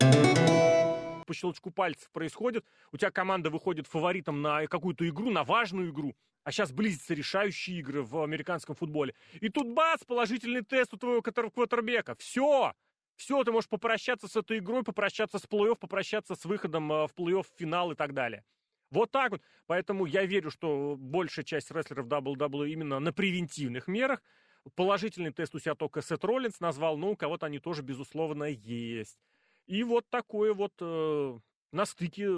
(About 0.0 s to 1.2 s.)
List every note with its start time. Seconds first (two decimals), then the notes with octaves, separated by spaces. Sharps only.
0.01 C3
0.12 D3
0.24 F#4
0.36 E3
0.47 E4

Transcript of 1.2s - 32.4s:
по щелчку пальцев происходит. У тебя команда выходит фаворитом на какую-то игру, на важную игру. А сейчас близятся решающие игры в американском футболе. И тут бац, положительный тест у твоего квотербека. Все! Все, ты можешь попрощаться с этой игрой, попрощаться с плей-офф, попрощаться с выходом э, в плей-офф, финал и так далее. Вот так вот. Поэтому я верю, что большая часть рестлеров WWE именно на превентивных мерах. Положительный тест у себя только Сет Роллинс назвал, но у кого-то они тоже, безусловно, есть. И вот такое вот э, на стыке